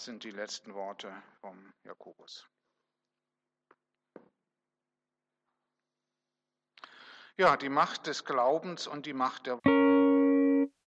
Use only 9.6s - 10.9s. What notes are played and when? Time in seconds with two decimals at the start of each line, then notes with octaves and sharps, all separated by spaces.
9.66 C#4 A#4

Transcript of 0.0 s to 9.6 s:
sind die letzten Worte vom Jakobus. Ja, die Macht des Glaubens und die Macht der